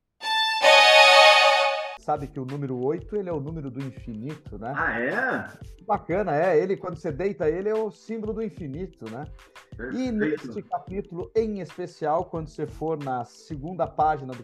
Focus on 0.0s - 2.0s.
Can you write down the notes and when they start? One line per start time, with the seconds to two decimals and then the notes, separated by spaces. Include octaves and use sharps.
0.23 A5
0.63 C#5 D#5 F#5 G#5 A5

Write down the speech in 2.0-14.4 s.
sabe que o número 8 ele é o número do infinito, né? Ah, é? Bacana, é. Ele, quando você deita ele, é o símbolo do infinito, né? Perfeito. E neste capítulo em especial, quando você for na segunda página do